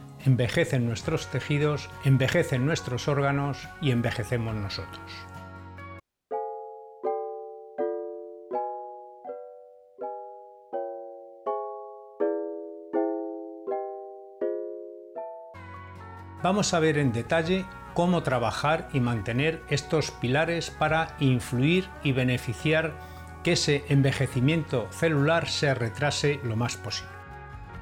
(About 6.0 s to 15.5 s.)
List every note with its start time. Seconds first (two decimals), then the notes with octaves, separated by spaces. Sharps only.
6.31 A4 C5 F5 G#5
7.03 F#4 A4 D5 G5
7.78 F4 A4 D5 F#5
8.51 F#4 B4 D#5 G#5
9.25 B4 D5 F#5
9.98 G4 B4 D#5 G#5
10.73 F4 A#4 C#5 E5 G5
11.46 G#4 C5 E5 G#5 C#6
12.20 E4 G#4 B4 D5 F5
12.93 E4 G#4 C5 E5 G5
13.67 G4 B4 D#5 G5
14.41 F4 G#4 C5 D#5
15.15 B4 E5 A5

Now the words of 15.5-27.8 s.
Vamos a ver en detalle cómo trabajar y mantener estos pilares para influir y beneficiar que ese envejecimiento celular se retrase lo más posible.